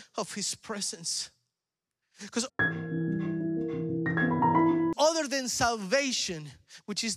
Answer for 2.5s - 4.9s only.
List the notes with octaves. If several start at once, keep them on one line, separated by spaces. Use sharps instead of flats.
E3 G#6
A#3
E3
G3
E4
E4
A#3
E3
E3
E3 A#6
B3 G#6
B5
E3 A#5
E4 B5
E4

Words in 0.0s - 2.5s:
of His presence. Because